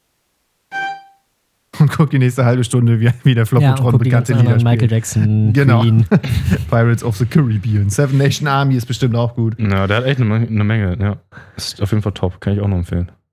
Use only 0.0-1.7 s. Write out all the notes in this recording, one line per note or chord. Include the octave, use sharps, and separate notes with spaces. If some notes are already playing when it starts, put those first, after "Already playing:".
G5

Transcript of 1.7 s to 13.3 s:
und guckt die nächste halbe Stunde, wie, wie der Ja, guck die bekannte ganzen Lieder Michael. Jackson, Genau. Queen. Pirates of the Caribbean. Seven Nation Army ist bestimmt auch gut. Ja, der hat echt eine, Menge- eine Menge, ja. Ist auf jeden Fall top, kann ich auch noch empfehlen.